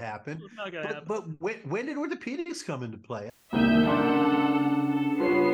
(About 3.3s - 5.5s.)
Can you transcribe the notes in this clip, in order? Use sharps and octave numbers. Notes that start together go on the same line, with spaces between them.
C2 D#3 A#3 E5 G6 D#7
C#3 D4 A4 A#4 D5 F#5 C6
A4
G3 B3 F4 B4 C#5 C7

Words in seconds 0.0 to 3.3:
happen. But, happen. but when, when, did orthopedics come into play?